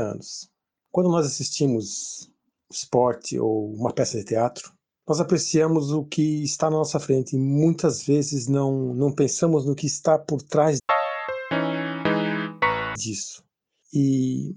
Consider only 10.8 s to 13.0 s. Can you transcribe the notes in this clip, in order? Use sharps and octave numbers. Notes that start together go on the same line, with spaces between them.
C#5 D#5 F5 A5 C#6 E6
C5
E3 C#4 D#4
E3 G#3 D#4 B4
A1 B4 A#5 C#6 B6 C#7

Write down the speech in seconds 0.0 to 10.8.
anos. Quando nós assistimos esporte ou uma peça de teatro, nós apreciamos o que está na nossa frente e muitas vezes não, não pensamos no que está por trás